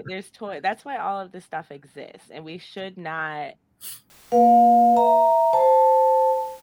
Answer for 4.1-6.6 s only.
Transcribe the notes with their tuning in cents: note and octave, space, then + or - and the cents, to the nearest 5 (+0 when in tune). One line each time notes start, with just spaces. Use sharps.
A#3 +0 B4 -35 F5 +30
E5 +0 A#5 +0
C5 +0 A5 +0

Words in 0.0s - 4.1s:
There's toy. That's why all of this stuff exists, and we should not